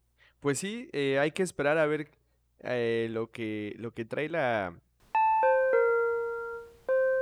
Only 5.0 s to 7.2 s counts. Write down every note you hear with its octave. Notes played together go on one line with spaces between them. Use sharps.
A5
C5
A#4
C5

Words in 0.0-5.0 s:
pues sí, eh, hay que esperar a ver eh, lo, que, lo que trae la,